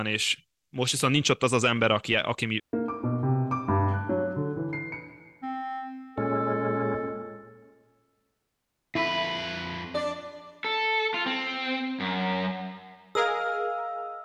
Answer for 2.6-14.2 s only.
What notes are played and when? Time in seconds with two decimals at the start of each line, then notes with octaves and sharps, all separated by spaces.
2.73 A#3
2.88 D6
3.03 B2
3.23 C3
3.51 D6
3.68 G2
3.94 F#6
4.09 F#3
4.36 D3
4.56 E3
4.73 C7
4.92 C#7
5.43 C4
6.18 A#2 G#3 C#4 A4
8.95 F2 E4 B4
9.94 D4 D5
10.65 A4
11.14 F4
11.26 C4
12.00 F#2
13.15 G#4 A#4 D#5 F5 E6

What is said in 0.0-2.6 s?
és most viszont nincs ott az az ember, aki, aki,